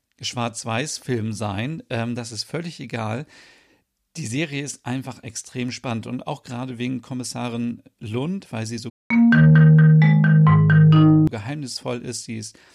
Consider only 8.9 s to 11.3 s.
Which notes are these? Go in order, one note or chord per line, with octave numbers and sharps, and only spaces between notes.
A#3
D#3
D#3
D#3
G#3
D#3
G#2
D#3
D#4